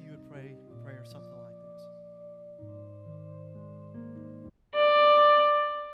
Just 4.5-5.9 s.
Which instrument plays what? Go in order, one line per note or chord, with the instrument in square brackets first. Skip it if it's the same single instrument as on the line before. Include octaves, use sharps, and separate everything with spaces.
[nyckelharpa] D5